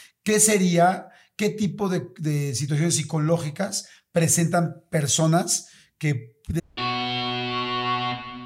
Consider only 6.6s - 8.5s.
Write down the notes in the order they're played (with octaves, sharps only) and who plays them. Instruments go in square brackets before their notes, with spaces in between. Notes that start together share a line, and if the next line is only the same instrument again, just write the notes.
[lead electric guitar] B2 F#4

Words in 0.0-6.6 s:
¿Qué sería, qué tipo de, situaciones psicológicas presentan personas que